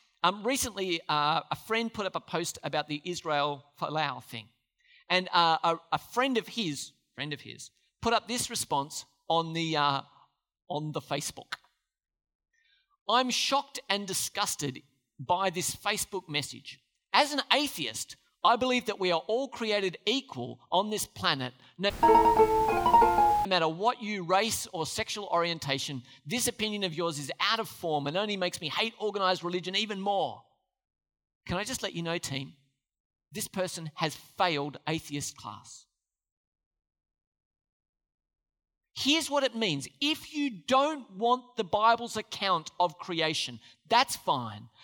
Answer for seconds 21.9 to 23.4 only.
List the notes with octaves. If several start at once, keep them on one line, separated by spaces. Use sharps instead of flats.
E4 A#5
A4
A#5
A#5
E4 A4 A5
A#4 G#5
F4 G5
B5
A#5
F4 A#4 A5
G#5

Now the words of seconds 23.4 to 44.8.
matter what you race or sexual orientation. This opinion of yours is out of form and only makes me hate organized religion even more. Can I just let you know, team? This person has failed atheist class. Here's what it means. If you don't want the Bible's account of creation, that's fine.